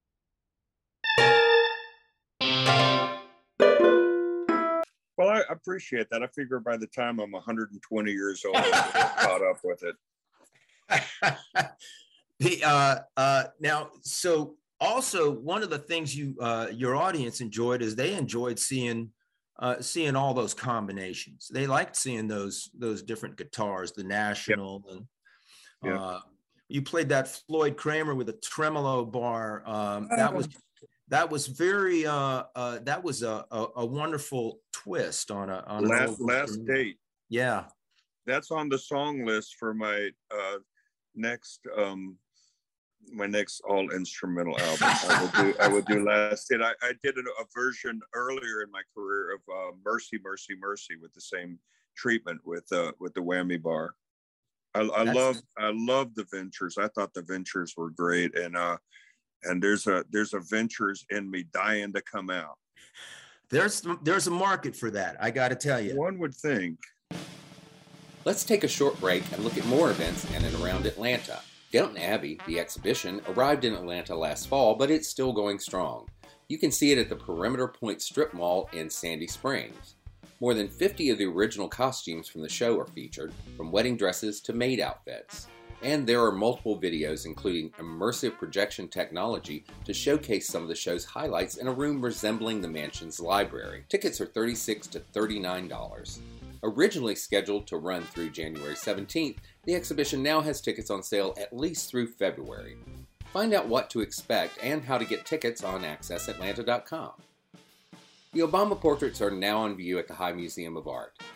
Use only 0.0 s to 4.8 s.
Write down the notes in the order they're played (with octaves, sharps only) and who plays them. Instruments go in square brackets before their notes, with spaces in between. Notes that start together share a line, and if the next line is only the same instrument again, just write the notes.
[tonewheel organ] A5 A6
[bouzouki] A#4 D#5 G#5
[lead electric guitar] C3 C4
[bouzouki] A#2 G4 F5
G3 F4
[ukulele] B4 D5
F4 B4
E4